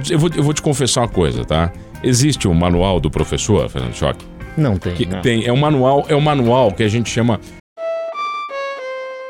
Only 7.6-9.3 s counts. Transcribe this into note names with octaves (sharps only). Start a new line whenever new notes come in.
E5
D6
C#5
C5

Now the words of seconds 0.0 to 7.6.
Eu vou, eu vou te confessar uma coisa, tá? Existe um manual do professor, Fernando Choque? Não tem. Que não. tem. É um manual, é um manual que a gente chama